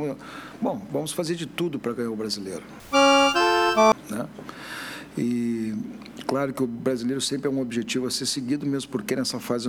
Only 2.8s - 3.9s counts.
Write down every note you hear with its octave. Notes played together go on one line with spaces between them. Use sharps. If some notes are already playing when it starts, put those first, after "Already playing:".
C#4 D6 F6
F4 A4 E6 G6
A3 D6